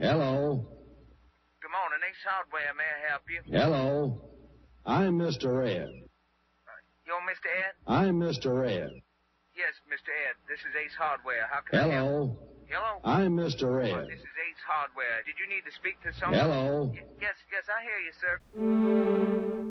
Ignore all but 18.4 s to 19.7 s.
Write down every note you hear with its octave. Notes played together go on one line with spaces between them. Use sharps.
G3 A3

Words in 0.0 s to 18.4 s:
Hello. Good morning, Ace Hardware. May I help you? Hello. I'm Mr. Ed. Uh, you're Mr. Ed? I'm Mr. Ed. Yes, Mr. Ed. This is Ace Hardware. How can I help? Hello. Hello? I'm Mr. Oh, this is Ace Hardware. Did you need to speak to someone? Hello. Yes, yes, I hear you, sir.